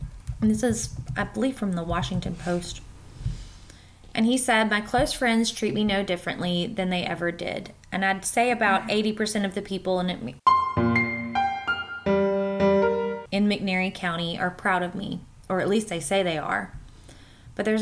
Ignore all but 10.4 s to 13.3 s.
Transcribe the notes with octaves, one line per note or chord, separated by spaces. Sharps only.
C6
A#2
C7
G5
F6
G3
G3
A#4